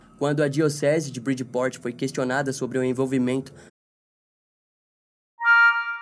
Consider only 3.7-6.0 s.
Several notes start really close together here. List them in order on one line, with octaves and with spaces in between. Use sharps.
A#5 D6 F6